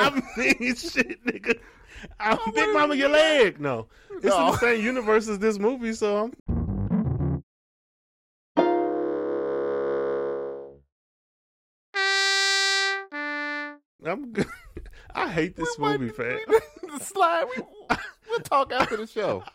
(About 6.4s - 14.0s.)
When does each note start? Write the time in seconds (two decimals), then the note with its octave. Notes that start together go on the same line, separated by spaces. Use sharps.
6.48 A#1 E2 A#2
6.68 G#1 G2
6.90 F3 G3 A3
7.04 E2 A#2 C#3
7.18 D#2 C#3 F3
8.57 C#2 D#4 F4 F5
11.97 G4
13.13 D4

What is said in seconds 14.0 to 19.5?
I'm good. I hate this movie, fam. the slide. We, we'll talk after the show.